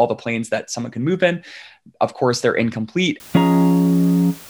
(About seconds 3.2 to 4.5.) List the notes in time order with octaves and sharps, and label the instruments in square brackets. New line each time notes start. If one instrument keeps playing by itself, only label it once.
[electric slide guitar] F3 C#4 G#4 D#5 A#5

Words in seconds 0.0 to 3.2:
the planes that someone can move in of course they're incomplete